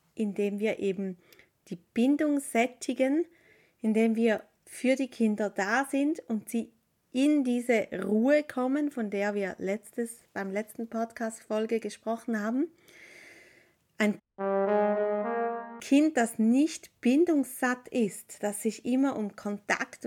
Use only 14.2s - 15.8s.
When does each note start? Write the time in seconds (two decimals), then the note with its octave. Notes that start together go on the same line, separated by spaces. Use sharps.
14.39 G3
14.67 G#3
14.95 G#3
15.24 A#3